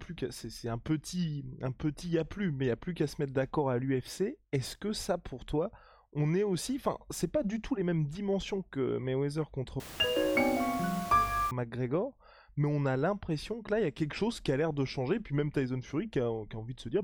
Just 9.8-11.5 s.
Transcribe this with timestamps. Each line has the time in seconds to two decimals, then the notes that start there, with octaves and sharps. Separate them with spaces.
10.00 B4 D#5 G#6 F7
10.16 D#4 F#4 C#5
10.37 B3 C4 D5 G5 G#5 C#7
10.57 F5 C#6
10.79 F3 G3 F#6
11.11 G1 D6 G#6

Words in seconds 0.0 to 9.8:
plus qu'à c'est un petit un petit y a plus mais il y a plus qu'à se mettre d'accord à l'UFC est-ce que ça pour toi on est aussi enfin c'est pas du tout les mêmes dimensions que Mayweather contre